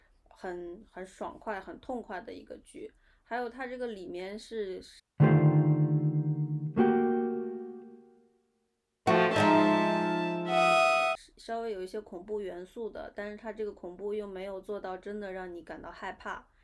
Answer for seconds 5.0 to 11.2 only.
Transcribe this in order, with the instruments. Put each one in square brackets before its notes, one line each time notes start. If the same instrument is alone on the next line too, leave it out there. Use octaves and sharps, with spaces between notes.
[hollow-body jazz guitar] D3 D#3 A3 F4 G4 C5
A3 A#3 F#4 G4
[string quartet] F3 A3 [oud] F#4
[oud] F3 G#3 D#4 [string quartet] E5 A5
[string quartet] E5 F#5 D#6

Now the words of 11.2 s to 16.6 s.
稍微有一些恐怖元素的，但是它这个恐怖又没有做到真的让你感到害怕，